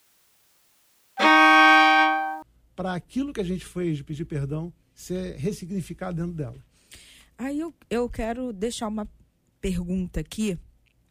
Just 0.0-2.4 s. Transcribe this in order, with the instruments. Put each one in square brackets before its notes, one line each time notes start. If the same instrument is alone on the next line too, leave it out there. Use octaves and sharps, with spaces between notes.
[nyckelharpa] D#4 C#6 [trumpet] G5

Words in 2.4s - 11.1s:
para aquilo que a gente fez de pedir perdão ser ressignificado dentro dela. Aí eu, eu quero deixar uma pergunta aqui